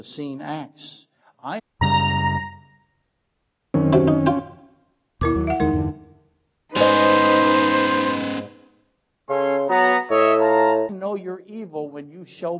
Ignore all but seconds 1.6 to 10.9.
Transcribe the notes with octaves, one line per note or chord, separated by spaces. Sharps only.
F#2 C#3 G3 A#5
F#2 D#3 C4 C#4
C3 F#3
D#4
F4 G5
D#2 B2 E4 A#4 D6
D#2 F#3
E5 F#5
E2 D#3 G#3 D#4 A#4
E2 G2 D3
G#2 B3 C#4 D#4 B4 C5 D#5
C#3 C#4 A4 C6
F#3 B3 A#5
A2 C#5 D#5 E5
F4 A5 A#5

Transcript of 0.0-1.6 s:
seen acts. I